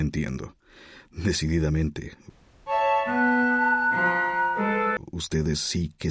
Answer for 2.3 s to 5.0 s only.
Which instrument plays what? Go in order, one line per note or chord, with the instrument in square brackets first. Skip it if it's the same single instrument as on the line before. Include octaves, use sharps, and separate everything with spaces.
[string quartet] C#5 E5 [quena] A5
[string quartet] B3 [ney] A5 [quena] F#6
[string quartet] F3 [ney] A#5
[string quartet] G#3 [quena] A4 [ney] B4